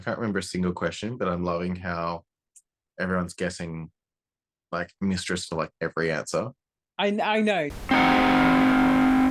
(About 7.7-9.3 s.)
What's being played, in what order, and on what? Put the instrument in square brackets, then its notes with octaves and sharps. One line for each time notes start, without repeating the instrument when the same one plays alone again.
[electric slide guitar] C4 D#4 F#5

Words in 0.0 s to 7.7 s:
can't remember a single question, but I'm loving how everyone's guessing like mistress for like every answer. I I know.